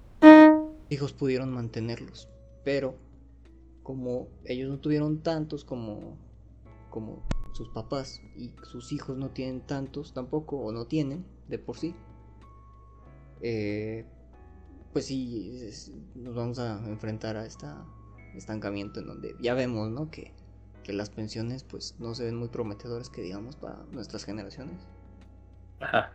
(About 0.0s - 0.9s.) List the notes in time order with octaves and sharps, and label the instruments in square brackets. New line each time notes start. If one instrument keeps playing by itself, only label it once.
[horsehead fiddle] D#4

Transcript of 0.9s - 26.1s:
hijos pudieron mantenerlos pero como ellos no tuvieron tantos como, como sus papás y sus hijos no tienen tantos tampoco o no tienen de por sí, eh, pues sí nos vamos a enfrentar a este estancamiento en donde ya vemos ¿no? que, las pensiones pues no se ven muy prometedoras que digamos para nuestras generaciones. Ajá,